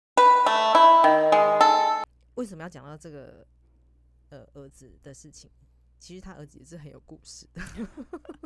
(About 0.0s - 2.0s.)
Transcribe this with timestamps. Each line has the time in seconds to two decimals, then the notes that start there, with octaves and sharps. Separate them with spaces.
0.17 B4
0.46 A3
0.75 E4
1.04 D#3
1.32 G#3
1.61 A4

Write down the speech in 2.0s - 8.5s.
为什么要讲到这个呃儿子的事情？其实他儿子也是很有故事的，